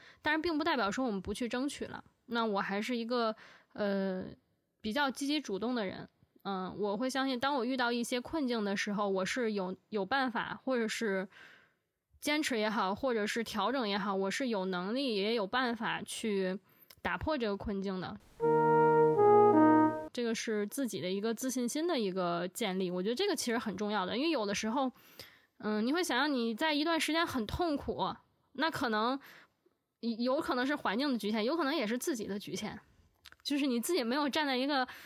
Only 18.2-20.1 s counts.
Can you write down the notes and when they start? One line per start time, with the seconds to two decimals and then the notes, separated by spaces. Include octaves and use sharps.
18.41 D#3 A#3 A#4
19.16 A#2 A#3 G#4
19.53 D#4